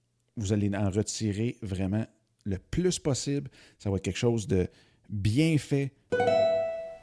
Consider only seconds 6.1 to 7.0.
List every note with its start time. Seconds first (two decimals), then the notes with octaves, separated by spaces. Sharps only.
6.12 B4
6.20 F#5
6.27 E5